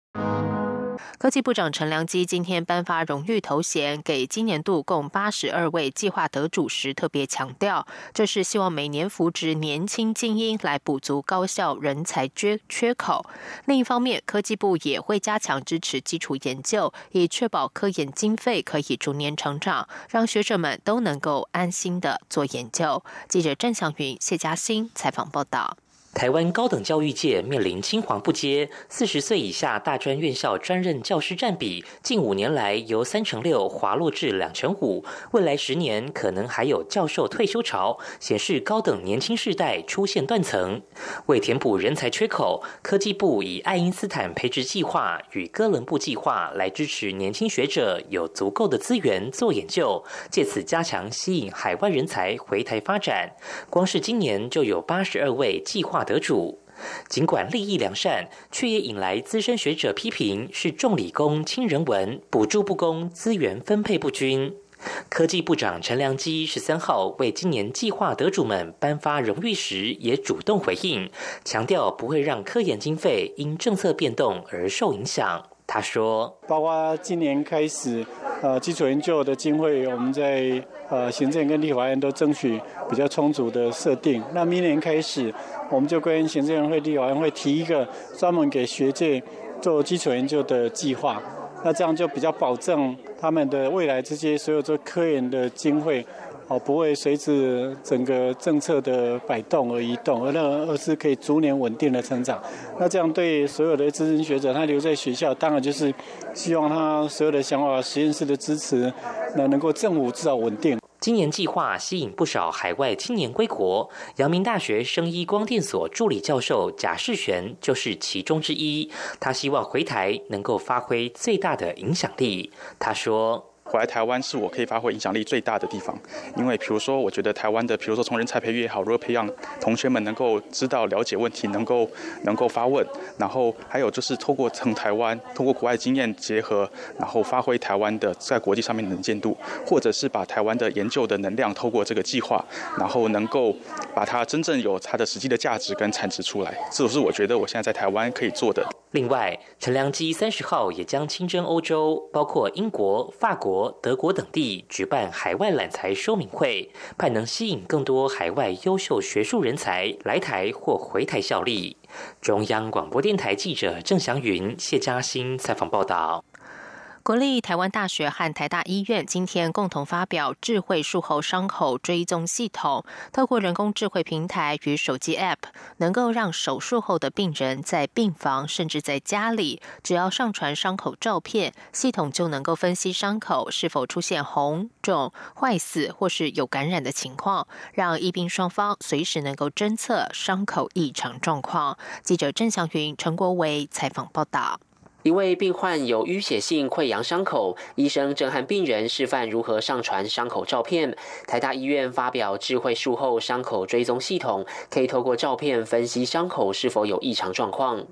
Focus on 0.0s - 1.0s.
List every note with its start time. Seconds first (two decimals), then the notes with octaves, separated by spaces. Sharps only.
0.15 G#2 D#3 G#3 A#3 B3
0.50 G#3 B3
0.75 B3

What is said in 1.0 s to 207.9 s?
科技部长陈良基今天颁发荣誉头衔给今年度共八十二位计划得主时，特别强调，这是希望每年扶植年轻精英来补足高校人才缺缺口。另一方面，科技部也会加强支持基础研究，以确保科研。经费可以逐年成长，让学者们都能够安心的做研究。记者郑祥云、谢嘉欣采访报道。台湾高等教育界面临青黄不接，四十岁以下大专院校专任教师占比近五年来由三成六滑落至两成五，未来十年可能还有教授退休潮，显示高等年轻世代出现断层。为填补人才缺口，科技部以爱因斯坦培植计划与哥伦布计划来支持年轻学者有足够的资源做研究，借此加强吸引海外人才回台发展。光是今年就有八十二位计划。得主，尽管利益良善，却也引来资深学者批评是重理工轻人文，补助不公，资源分配不均。科技部长陈良基十三号为今年计划得主们颁发荣誉时，也主动回应，强调不会让科研经费因政策变动而受影响。他说：“包括今年开始，呃，基础研究的经费，我们在呃行政跟立法院都争取比较充足的设定。那明年开始。”我们就跟行政院会、立法院会提一个专门给学界做基础研究的计划，那这样就比较保证他们的未来这些所有做科研的经费哦，不会随着整个政策的摆动而移动，而那而是可以逐年稳定的成长。那这样对所有的资深学者，他留在学校，当然就是希望他所有的想法、实验室的支持，那能够政府至少稳定。今年计划吸引不少海外青年归国，阳明大学生医光电所助理教授贾世璇就是其中之一。他希望回台能够发挥最大的影响力。他说。回来台湾是我可以发挥影响力最大的地方，因为比如说，我觉得台湾的，比如说从人才培育也好，如何培养同学们能够知道、了解问题，能够能够发问，然后还有就是透过从台湾、通过国外经验结合，然后发挥台湾的在国际上面的能见度，或者是把台湾的研究的能量透过这个计划，然后能够把它真正有它的实际的价值跟产值出来，这是我觉得我现在在台湾可以做的。另外，陈良基三十号也将亲征欧洲，包括英国、法国、德国等地举办海外揽才说明会，盼能吸引更多海外优秀学术人才来台或回台效力。中央广播电台记者郑祥云、谢嘉欣采访报道。国立台湾大学和台大医院今天共同发表智慧术后伤口追踪系统，透过人工智慧平台与手机 App，能够让手术后的病人在病房甚至在家里，只要上传伤口照片，系统就能够分析伤口是否出现红肿、坏死或是有感染的情况，让医病双方随时能够侦测伤口异常状况。记者郑祥云、陈国伟采访报道。一位病患有淤血性溃疡伤口，医生正和病人示范如何上传伤口照片。台大医院发表智慧术后伤口追踪系统，可以透过照片分析伤口是否有异常状况。